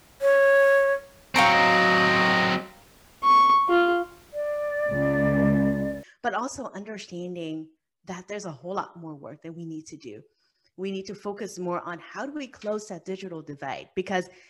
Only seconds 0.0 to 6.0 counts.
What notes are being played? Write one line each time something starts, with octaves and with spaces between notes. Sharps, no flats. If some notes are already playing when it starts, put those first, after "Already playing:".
C#5
F#3 C4 F5 G5 A#5 C#6
D#5
C#6
F4
D5
C#2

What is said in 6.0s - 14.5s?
but also understanding that there's a whole lot more work that we need to do we need to focus more on how do we close that digital divide because